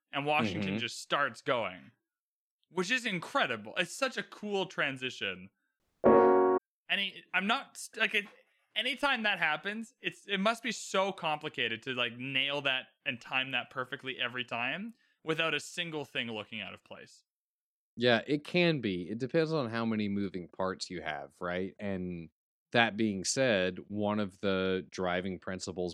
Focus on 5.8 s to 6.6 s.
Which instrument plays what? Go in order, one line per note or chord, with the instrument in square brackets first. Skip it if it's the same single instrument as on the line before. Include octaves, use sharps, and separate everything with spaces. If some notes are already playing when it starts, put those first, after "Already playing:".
[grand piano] A#3 C#4 F#4 A#4 C#5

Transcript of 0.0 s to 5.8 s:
and Washington Mhm. just starts going which is incredible. It's such a cool transition.